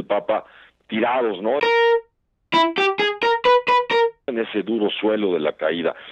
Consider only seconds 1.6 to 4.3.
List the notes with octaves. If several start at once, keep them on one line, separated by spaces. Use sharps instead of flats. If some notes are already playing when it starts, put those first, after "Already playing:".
A#4
E4
G4
G#4
A#4
B4
B4
A#4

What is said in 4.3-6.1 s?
En ese duro suelo de la caída.